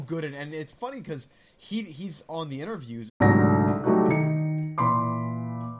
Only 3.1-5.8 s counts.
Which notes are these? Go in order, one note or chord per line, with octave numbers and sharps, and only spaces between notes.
C2 G#2 D3 F#3 A3 A#6
F#3 G3 A3 D#4 E4 F#4
D#3 D#4 C#7
A#2 E3 B5 C6 D6